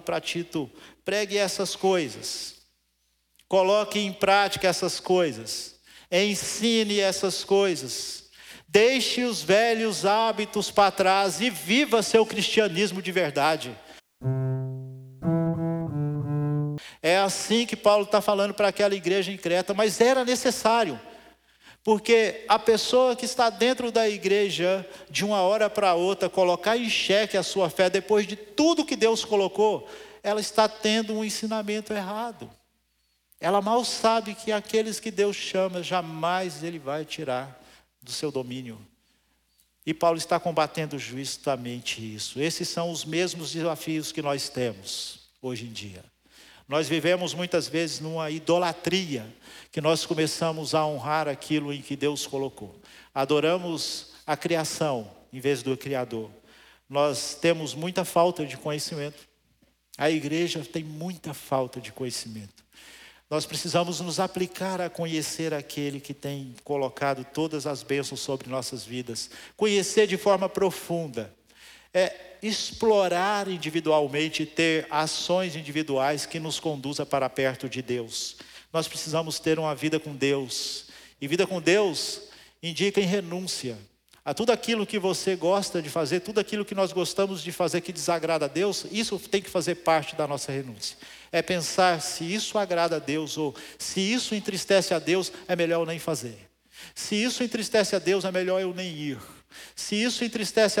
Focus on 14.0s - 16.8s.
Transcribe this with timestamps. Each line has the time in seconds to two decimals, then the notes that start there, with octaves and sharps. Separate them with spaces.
14.23 C3
15.23 E3
15.57 E3
15.91 D3
16.24 D3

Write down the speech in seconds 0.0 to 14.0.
para Tito: pregue essas coisas, coloque em prática essas coisas, ensine essas coisas. Deixe os velhos hábitos para trás e viva seu cristianismo de verdade.